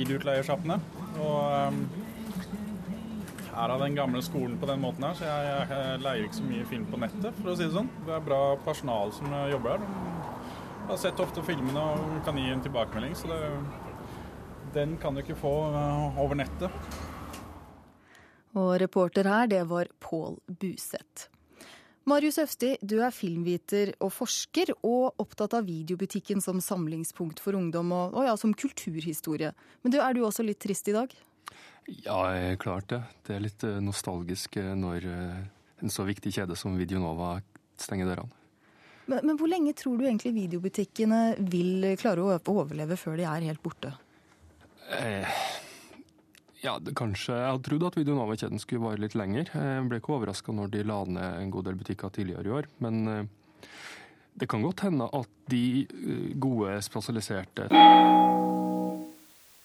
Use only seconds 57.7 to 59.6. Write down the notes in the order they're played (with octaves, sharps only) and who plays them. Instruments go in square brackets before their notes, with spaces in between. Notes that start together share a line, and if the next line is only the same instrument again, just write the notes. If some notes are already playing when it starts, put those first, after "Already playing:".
[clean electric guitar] B1 D#4 G5 G#5